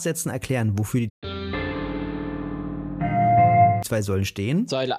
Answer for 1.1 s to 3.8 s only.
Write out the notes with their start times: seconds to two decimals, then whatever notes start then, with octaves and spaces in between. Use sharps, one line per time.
1.24 F2 G3
1.53 G#1 F#2 D3 G#4 A4 C5
3.01 A#2 D#3 G3 D#4 F5
3.37 G#2 F3 C5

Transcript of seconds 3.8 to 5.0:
zwei Säulen stehen? Säule